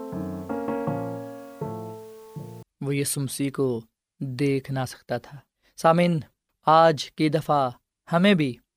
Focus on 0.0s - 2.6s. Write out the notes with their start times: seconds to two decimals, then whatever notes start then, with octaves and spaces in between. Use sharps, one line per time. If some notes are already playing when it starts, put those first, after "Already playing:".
Already playing: A3 C4
0.12 F#2 D#3
0.49 A#3 C#4
0.68 A#3 C#4
0.87 A#2 F3 A#3 C#4
1.61 A2 F3 A3
2.36 A#2 F3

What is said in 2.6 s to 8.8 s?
وہ یسمسی کو دیکھ نہ سکتا تھا۔ سامعین آج کئی دفعہ ہمیں بھی